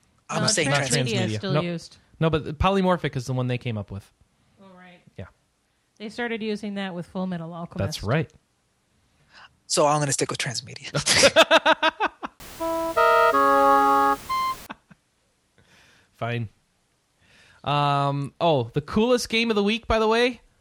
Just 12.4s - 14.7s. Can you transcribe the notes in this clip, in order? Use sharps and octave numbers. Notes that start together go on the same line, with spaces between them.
E4
A#4 D#5 E5
C#4 G#4 C#5
C6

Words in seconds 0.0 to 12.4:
I'm No, saying Not transmedia transmedia. is still Nope. used. No, but polymorphic is the one they came up with. Oh, right. Yeah, They started using that with Full Metal Alchemist. that's right. So I'm going to stick with transmedia.